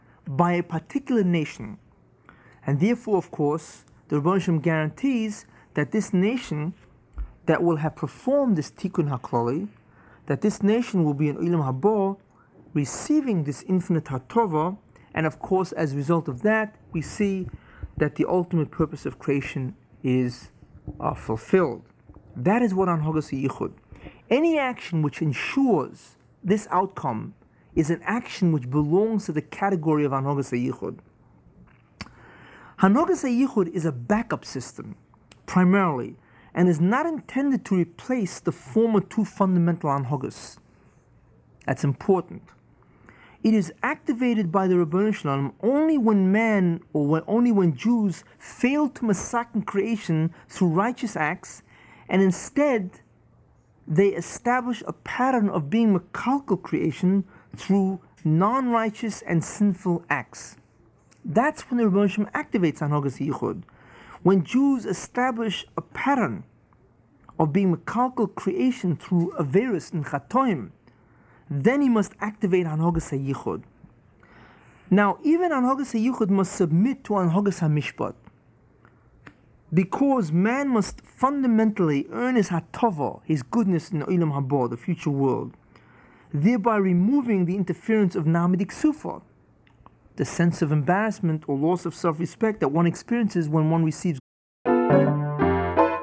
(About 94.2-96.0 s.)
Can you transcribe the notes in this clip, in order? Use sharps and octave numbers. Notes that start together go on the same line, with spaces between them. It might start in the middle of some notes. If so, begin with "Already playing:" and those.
B3 F4 A4
D3 G3 B3 C#4 C#5
D3
F2 G4
E4 B4 C#5 E5 A5 C6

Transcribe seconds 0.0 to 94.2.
by a particular nation. And therefore, of course, the Rebbe guarantees that this nation that will have performed this tikkun haklali, that this nation will be in Ilam Haba, receiving this infinite hatova, and of course, as a result of that, we see that the ultimate purpose of creation is uh, fulfilled. That is what Anhogas Yichud. Any action which ensures this outcome is an action which belongs to the category of Anhogas Yichud. Hanogas Yichud is a backup system primarily and is not intended to replace the former two fundamental anhogas. That's important. It is activated by the Ribbono Shel Olam only when man or when, only when Jews fail to masakin creation through righteous acts and instead they establish a pattern of being makalkal creation through non-righteous and sinful acts. That's when the Ribbono Shel Olam activates Anhogas Yichud when Jews establish a pattern of being Mekalkal creation through Averis and Chatoim, then he must activate Anhogas HaYichud. Now, even Anhogas HaYichud must submit to Anhogas HaMishpat. because man must fundamentally earn his hatova, his goodness in Olam Haba, the future world, thereby removing the interference of Namidik Sufa, the sense of embarrassment or loss of self respect that one experiences when one receives